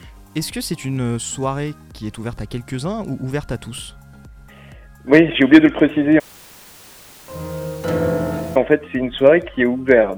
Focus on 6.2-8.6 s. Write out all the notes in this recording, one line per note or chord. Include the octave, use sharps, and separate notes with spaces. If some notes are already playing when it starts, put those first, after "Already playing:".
E2 D#3 C5
F1 A#1 E3 F3 B4 C5 D#5 B5